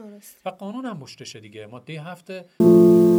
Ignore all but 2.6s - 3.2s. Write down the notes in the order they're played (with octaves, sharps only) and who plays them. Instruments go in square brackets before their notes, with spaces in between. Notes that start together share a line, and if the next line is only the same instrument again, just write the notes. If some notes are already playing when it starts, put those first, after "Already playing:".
Already playing: [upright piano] F3 A3